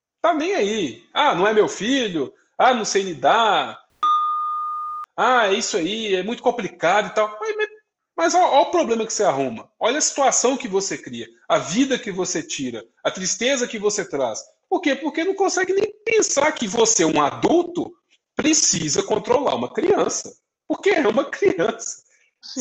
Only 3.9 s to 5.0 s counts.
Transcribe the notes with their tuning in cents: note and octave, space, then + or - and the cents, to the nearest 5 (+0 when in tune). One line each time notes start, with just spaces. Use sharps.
D#6 -30